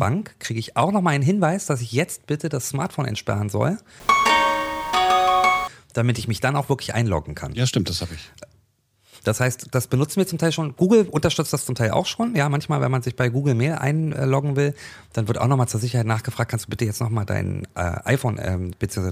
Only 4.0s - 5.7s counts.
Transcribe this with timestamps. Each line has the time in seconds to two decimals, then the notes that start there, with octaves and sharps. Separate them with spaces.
4.09 C#6
4.25 D#4 A#4 C#5 A#5
4.93 F#4 C#5 D#6
5.10 D#6
5.27 C#6
5.44 C#6